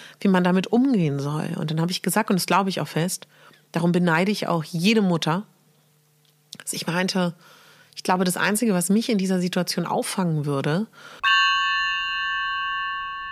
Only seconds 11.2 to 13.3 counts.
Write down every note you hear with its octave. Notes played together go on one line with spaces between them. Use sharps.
C#6 G6 A6 F7 F#7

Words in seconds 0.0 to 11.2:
wie man damit umgehen soll. Und dann habe ich gesagt, und das glaube ich auch fest, darum beneide ich auch jede Mutter, dass ich meinte, ich glaube, das Einzige, was mich in dieser Situation auffangen würde